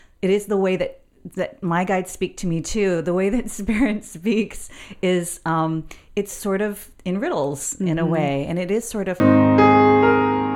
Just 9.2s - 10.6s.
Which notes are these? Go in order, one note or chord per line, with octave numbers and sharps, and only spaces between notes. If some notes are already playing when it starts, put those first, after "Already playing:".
Already playing: G#2 D#3 C4 D#4
G#4
A#4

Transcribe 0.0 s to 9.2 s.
it is the way that that my guides speak to me too. The way that spirit speaks is um, it's sort of in riddles in a way, and it is sort of